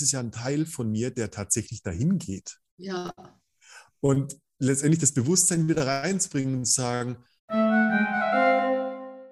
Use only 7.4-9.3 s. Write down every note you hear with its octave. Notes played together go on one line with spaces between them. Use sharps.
A3 E5
F#5
G#3 G5
F#5
E5
C4 F5